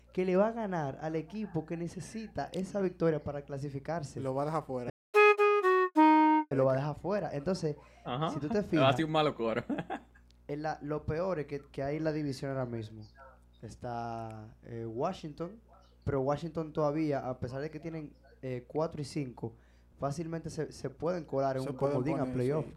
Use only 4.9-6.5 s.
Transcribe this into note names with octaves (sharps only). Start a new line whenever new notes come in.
G#4
G#4
F#4
D#4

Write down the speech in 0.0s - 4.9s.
que le va a ganar al equipo que necesita esa victoria para clasificarse. Lo va a dejar fuera.